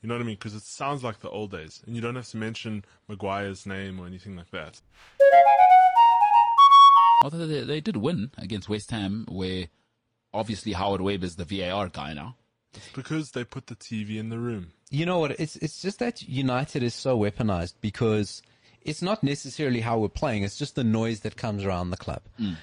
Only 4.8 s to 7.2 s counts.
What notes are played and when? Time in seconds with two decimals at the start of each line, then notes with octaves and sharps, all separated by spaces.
5.20 C#5
5.32 F5
5.45 G#5
5.57 F#5
5.69 F#5
5.96 A#5
6.21 G#5
6.33 A#5
6.58 C#6
6.71 C#6
6.96 A#5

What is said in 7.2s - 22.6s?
Although they, they did win against West Ham, where obviously Howard Webb is the VAR guy now. It's because they put the TV in the room. You know what? It's it's just that United is so weaponized because it's not necessarily how we're playing. It's just the noise that comes around the club, hmm.